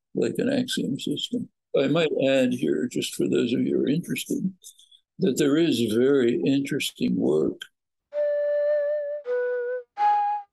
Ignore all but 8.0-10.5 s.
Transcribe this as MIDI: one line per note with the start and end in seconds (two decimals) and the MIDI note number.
8.14 9.16 74
9.26 9.76 71
9.98 10.36 80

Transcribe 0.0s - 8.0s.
like an axiom system. I might add here, just for those of you who are interested, that there is very interesting work